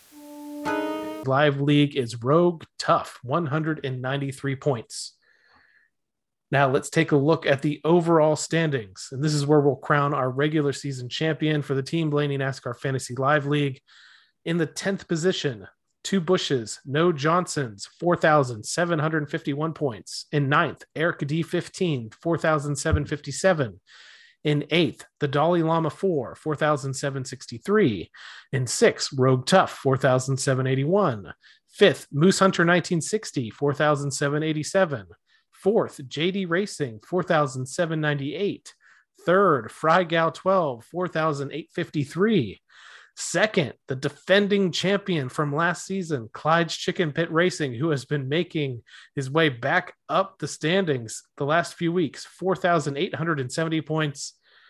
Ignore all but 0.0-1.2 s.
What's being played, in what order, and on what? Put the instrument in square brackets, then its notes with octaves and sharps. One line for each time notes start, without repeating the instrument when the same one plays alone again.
[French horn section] D4
[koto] A3 G#4 B4 [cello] D#4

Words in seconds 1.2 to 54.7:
Live League is Rogue Tough, 193 points. Now let's take a look at the overall standings. And this is where we'll crown our regular season champion for the Team Blaney NASCAR Fantasy Live League. In the 10th position, two Bushes, no Johnsons, 4,751 points. In ninth, Eric D15, 4,757. In eighth, the Dalai Lama 4, 4,763. In sixth, Rogue Tough, 4,781. Fifth, Moose Hunter 1960, 4,787. Fourth, JD Racing, 4,798. Third, Fry Gal 12, 4,853. Second, the defending champion from last season, Clyde's Chicken Pit Racing, who has been making his way back up the standings the last few weeks, 4,870 points.